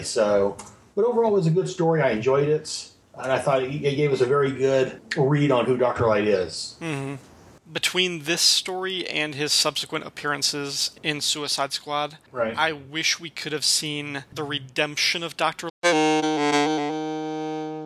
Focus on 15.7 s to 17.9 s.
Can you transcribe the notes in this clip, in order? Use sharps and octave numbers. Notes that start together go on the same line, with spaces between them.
F3
D#3
D#3
D3
D3
D#3
D3
D#3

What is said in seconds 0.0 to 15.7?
So, but overall, it was a good story. I enjoyed it, and I thought it gave us a very good read on who Doctor Light is. Mm-hmm. Between this story and his subsequent appearances in Suicide Squad, Right. I wish we could have seen the redemption of Dr.